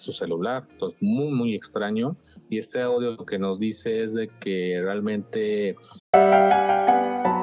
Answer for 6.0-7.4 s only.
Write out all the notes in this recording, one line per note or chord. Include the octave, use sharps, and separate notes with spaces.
G3 E5 F#5
F5 G5
G3 F#5 G#5
F5 G5
B3 F#5 G#5
F#3 A5 B5